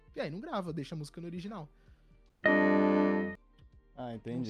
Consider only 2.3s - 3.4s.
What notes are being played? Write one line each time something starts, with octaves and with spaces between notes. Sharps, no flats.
F2 G3 D4 D#5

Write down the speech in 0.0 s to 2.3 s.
E aí não grava, deixa a música no original.